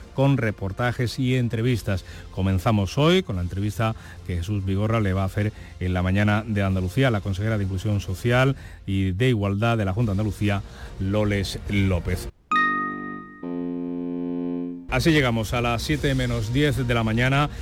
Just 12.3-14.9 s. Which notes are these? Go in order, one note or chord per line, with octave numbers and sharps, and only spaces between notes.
G1 D#6 A#6
F2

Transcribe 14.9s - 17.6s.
Así llegamos a las 7 menos 10 de la mañana.